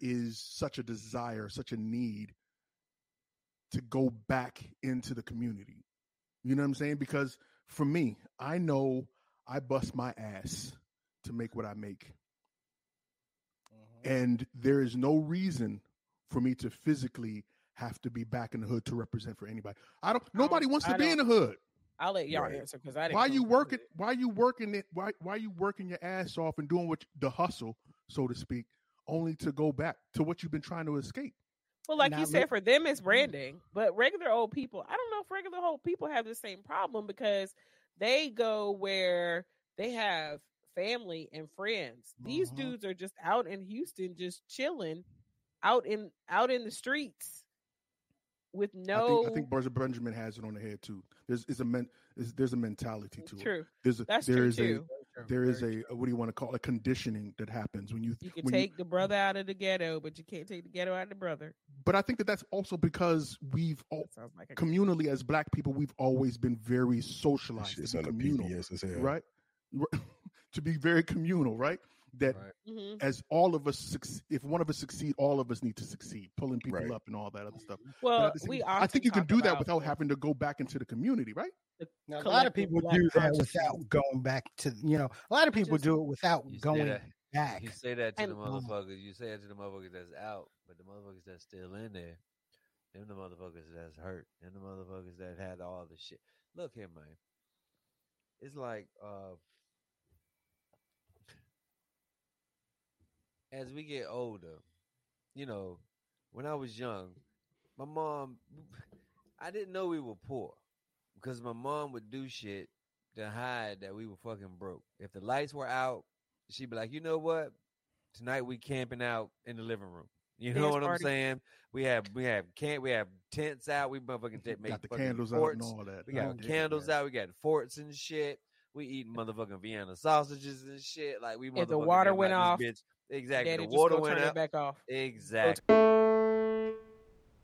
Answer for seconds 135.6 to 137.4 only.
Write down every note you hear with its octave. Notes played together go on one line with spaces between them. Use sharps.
A3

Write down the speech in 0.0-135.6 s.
is such a desire, such a need to go back into the community. You know what I'm saying? Because for me, I know I bust my ass to make what I make. Mhm. And there is no reason for me to physically have to be back in the hood to represent for anybody. I don't nobody wants to be in the hood. I'll let y'all Right. answer because I didn't. Why you working it. why you working it why why you working your ass off and doing what the hustle, so to speak, only to go back to what you've been trying to escape? Well, like Now you said, look- for them it's branding, but regular old people, I don't know if regular old people have the same problem because they go where they have family and friends. These Mhm. dudes are just out in Houston, just chilling, out in out in the streets with I no. think I think Berger Benjamin has it on the head too. There's is a men is, there's a mentality to it. true. There's a That's there true is too. a there is a what do you want to call it? a conditioning that happens when you You can when take the brother out of the ghetto, but you can't take the ghetto out of the brother. but I think that that's also because we've all, like communally as black people we've always been very socialized shit's to be communal, PBS as hell. right? to be very communal, right? That Right. Mhm. as all of us, if one of us succeed, all of us need to succeed, pulling people Right. up and all that other stuff. Well, at the same- we. I think you can do that without having to go back into the community, right? Now, a lot of people do that without going back to you know. A lot of people Just- do it without going that- back. You say that to And- the motherfuckers. You say that to the motherfuckers that's out, but the motherfuckers that's still in there, them the motherfuckers that's hurt, and the motherfuckers that had all the shit. Look here, man. It's like uh as we get older, you know, when I was young, my mom I didn't know we were poor because my mom would do shit to hide that we were fucking broke. If the lights were out, she'd be like, you know what? Tonight we camping out in the living room. You know what I'm saying? We have we have camp we have tents out. We motherfucking take make Got the fucking candles out and all that. We got Oh, candles man. out. We got forts and shit. We eating motherfucking Vienna sausages and shit. Like we If the water went off, bitch. Exactly. The water went turn it back off. Go Exactly.